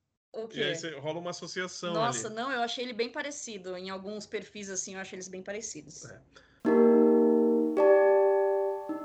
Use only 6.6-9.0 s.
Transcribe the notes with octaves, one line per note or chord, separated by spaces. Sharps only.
A#3 D#4 G4 A#4
G4 D5 A5
D#4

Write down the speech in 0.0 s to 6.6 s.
O quê? E aí rola uma associação. Nossa, ali. não, eu achei ele bem parecido. Em alguns perfis assim, eu achei eles bem parecidos. É.